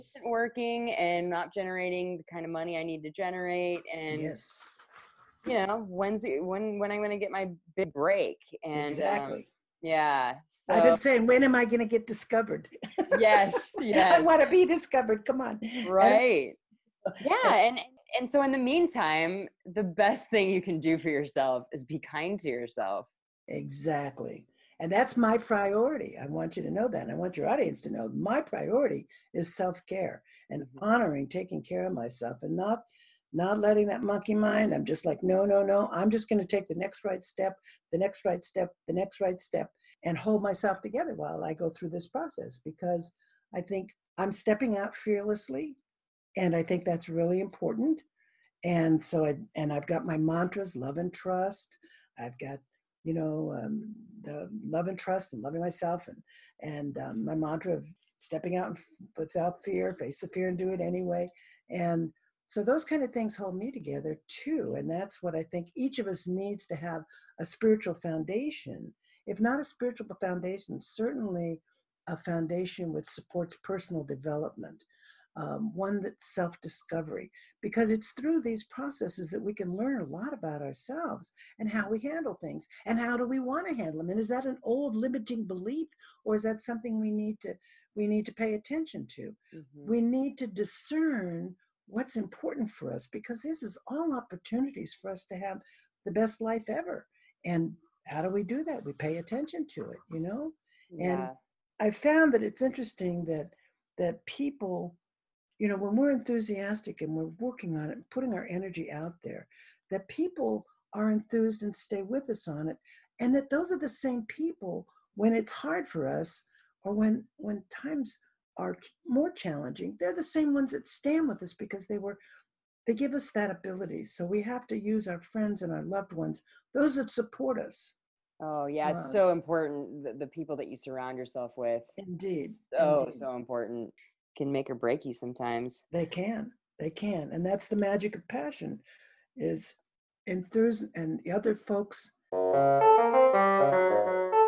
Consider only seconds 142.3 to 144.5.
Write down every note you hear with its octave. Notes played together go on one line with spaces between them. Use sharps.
F#2
C#3
A4
A#3
C4
G3
C#3
F#3
G#2
F#3
A4